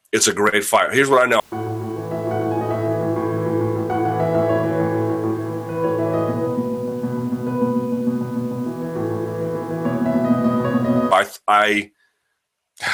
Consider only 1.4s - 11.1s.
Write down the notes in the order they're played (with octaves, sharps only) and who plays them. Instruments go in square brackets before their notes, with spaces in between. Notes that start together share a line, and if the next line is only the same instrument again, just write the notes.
[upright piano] A2 F#5
A2
A2
E3
A2 E5
A2 F#5
A2
G#5
A2 D#5
A2 E5
E3
A2
A2
E3
A2
A2
A2
A2 F#5
E3 F#5
E3 E5
A2 E5
E3 C#5
E3
A2
A2
A2
A2
E3
E3
E3 B4
A2 C#5
E3 E5
A2 D#5
B2 B4
B2
B2
B2
B2
B2
B2
B2
B2 B4
B2
B2
B2
B2
B2
B2
B2
E3
E3
A2
A2
E3
E3
E3
E3
B2 C#5
B2
E5
B2
D#5
B2
B2 D#5
B2 C#5
B2
D#5
B2
D#5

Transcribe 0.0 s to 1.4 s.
It's a great fight. Here's what I know.